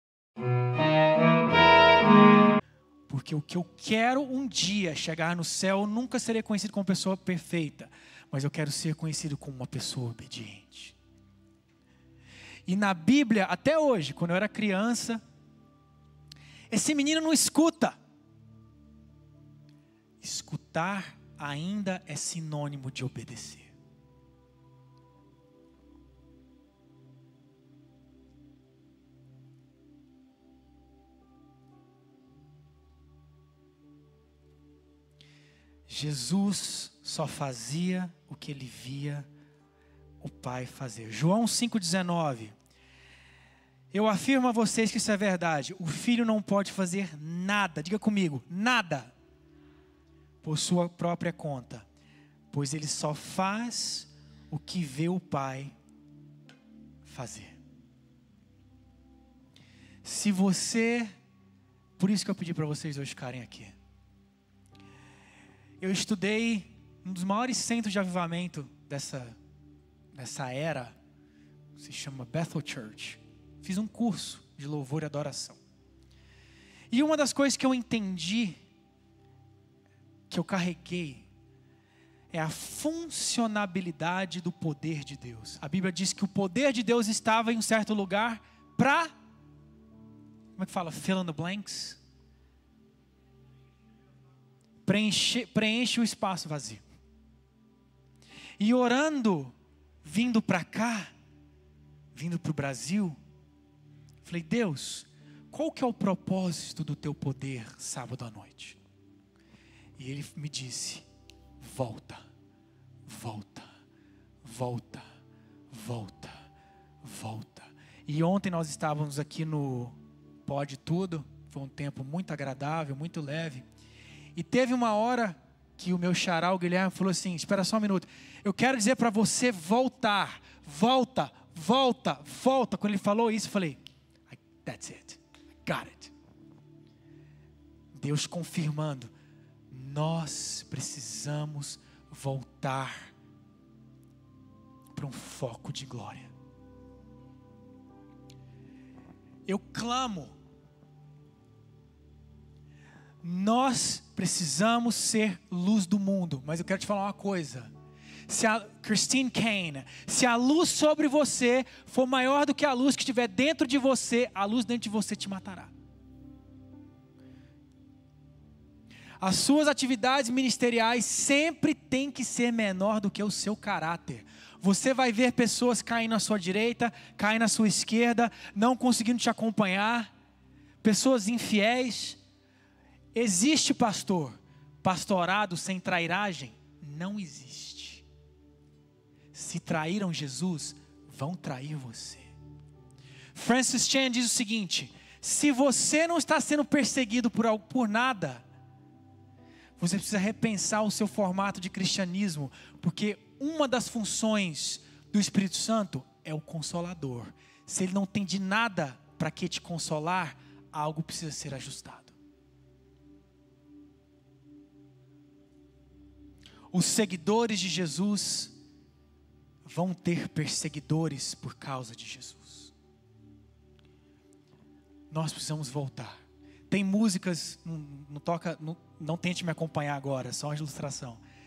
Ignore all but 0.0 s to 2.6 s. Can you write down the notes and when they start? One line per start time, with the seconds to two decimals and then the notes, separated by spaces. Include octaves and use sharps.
0.37 B2
0.75 D#3 D#4
1.17 E3 A#3
1.51 E2 E4 A#4
2.03 D#3 G#3 A#3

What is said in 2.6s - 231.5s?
Porque o que eu quero um dia chegar no céu, nunca serei conhecido como pessoa perfeita, mas eu quero ser conhecido como uma pessoa obediente. E na Bíblia, até hoje, quando eu era criança, esse menino não escuta. Escutar ainda é sinônimo de obedecer. Jesus só fazia o que ele via o Pai fazer. João 5,19. Eu afirmo a vocês que isso é verdade. O filho não pode fazer nada, diga comigo, nada, por sua própria conta, pois ele só faz o que vê o Pai fazer. Se você, por isso que eu pedi para vocês hoje ficarem aqui. Eu estudei um dos maiores centros de avivamento dessa nessa era, se chama Bethel Church. Fiz um curso de louvor e adoração. E uma das coisas que eu entendi, que eu carreguei, é a funcionabilidade do poder de Deus. A Bíblia diz que o poder de Deus estava em um certo lugar para. Como é que fala? Fill in the blanks. Preenche, preenche o espaço vazio. E orando vindo para cá, vindo para o Brasil, falei: Deus, qual que é o propósito do teu poder sábado à noite? E ele me disse: volta, volta, volta, volta, volta. E ontem nós estávamos aqui no Pode Tudo, foi um tempo muito agradável, muito leve. E teve uma hora que o meu xará, o Guilherme, falou assim: espera só um minuto. Eu quero dizer para você voltar, volta, volta, volta. Quando ele falou isso, eu falei: That's it, got it. Deus confirmando: nós precisamos voltar para um foco de glória. Eu clamo nós precisamos ser luz do mundo, mas eu quero te falar uma coisa. Se a Christine Kane, se a luz sobre você for maior do que a luz que estiver dentro de você, a luz dentro de você te matará. As suas atividades ministeriais sempre têm que ser menor do que o seu caráter. Você vai ver pessoas caindo na sua direita, caindo na sua esquerda, não conseguindo te acompanhar, pessoas infiéis Existe pastor, pastorado sem trairagem? Não existe. Se traíram Jesus, vão trair você. Francis Chan diz o seguinte: se você não está sendo perseguido por, por nada, você precisa repensar o seu formato de cristianismo, porque uma das funções do Espírito Santo é o consolador. Se ele não tem de nada para que te consolar, algo precisa ser ajustado. Os seguidores de Jesus vão ter perseguidores por causa de Jesus. Nós precisamos voltar. Tem músicas, não, não toca, não, não tente me acompanhar agora, só uma ilustração.